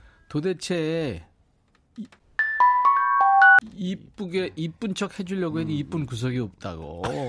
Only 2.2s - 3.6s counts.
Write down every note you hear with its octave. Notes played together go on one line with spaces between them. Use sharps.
A6
B5
C#6
G6
G5
F#6